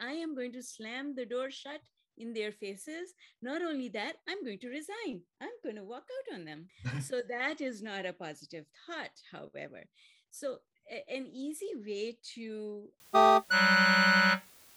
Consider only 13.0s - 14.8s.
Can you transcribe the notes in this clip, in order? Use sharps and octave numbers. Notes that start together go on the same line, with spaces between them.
A3 G4 D#6
F#3 G3 F#6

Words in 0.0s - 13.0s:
I am going to slam the door shut in their faces. Not only that, I'm going to resign. I'm going to walk out on them. so that is not a positive thought, however. So, a- an easy way to